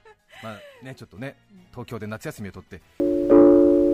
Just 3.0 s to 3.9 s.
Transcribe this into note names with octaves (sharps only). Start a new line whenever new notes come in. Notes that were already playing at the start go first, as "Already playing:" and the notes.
Already playing: D4 F4 A4 C#5
D4 F4 A4 C#5